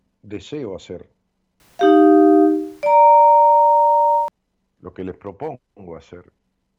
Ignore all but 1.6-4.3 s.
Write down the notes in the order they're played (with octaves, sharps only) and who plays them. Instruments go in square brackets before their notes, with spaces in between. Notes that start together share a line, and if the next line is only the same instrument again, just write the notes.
[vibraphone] D#4 G4 F5
D5 A#5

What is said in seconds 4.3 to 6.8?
lo que les propongo hacer,